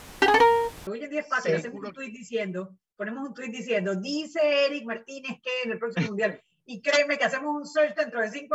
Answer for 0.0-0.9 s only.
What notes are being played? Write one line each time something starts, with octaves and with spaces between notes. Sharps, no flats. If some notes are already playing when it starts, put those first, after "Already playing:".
G4
G#4
A4
A#4